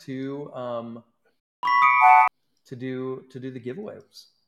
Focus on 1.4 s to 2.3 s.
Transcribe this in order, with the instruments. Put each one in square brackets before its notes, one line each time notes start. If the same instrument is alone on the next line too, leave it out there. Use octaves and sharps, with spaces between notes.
[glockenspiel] B5 C#6 B6
D#6 C#7 D7
[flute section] F#5 A5